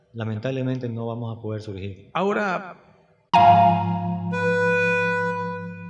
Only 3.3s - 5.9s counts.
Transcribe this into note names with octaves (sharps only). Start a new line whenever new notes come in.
G#2 F3 F5 G#5 A#5
B4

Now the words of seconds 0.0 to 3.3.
lamentablemente no vamos a poder surgir. Ahora,